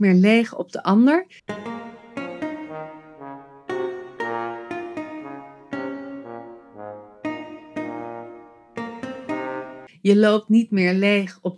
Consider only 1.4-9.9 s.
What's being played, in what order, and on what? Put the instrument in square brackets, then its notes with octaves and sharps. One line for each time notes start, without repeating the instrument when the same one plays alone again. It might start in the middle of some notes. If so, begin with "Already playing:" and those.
[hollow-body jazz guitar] G#3
A#3
[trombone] F3 [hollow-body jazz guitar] C#4
[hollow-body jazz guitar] D#4
[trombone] D#3
C#3
[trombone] C3 [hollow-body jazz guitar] F#4
[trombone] A#2 [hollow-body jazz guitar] A#4
[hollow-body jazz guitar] F4
D#4
[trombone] C#3
[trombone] C3 [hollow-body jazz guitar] C#4
[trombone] A#2
G#2
[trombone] A#2 [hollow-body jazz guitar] D#4
[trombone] A#2 [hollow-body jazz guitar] D#4
[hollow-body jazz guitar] A#3
C4
[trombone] C3 [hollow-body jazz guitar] D#4